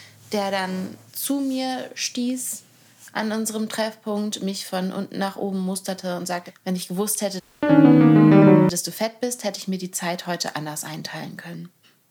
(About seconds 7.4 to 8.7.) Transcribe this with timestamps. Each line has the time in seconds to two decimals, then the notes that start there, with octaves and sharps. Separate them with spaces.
7.63 D4
7.69 D#3 C#4
7.85 B3
8.01 A#3
8.16 G#3
8.31 G3
8.42 G3
8.47 F#3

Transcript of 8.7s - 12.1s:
dass du fett bist, hätte ich mir die Zeit heute anders einteilen können.